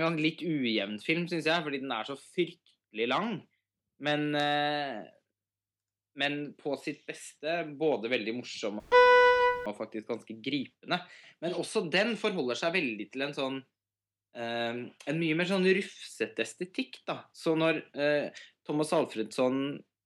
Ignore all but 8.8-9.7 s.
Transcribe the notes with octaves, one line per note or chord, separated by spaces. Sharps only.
B4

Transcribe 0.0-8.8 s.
en litt ujevn film, syns jeg, fordi den er så fryktelig lang. Men, uh, men på sitt beste både veldig morsom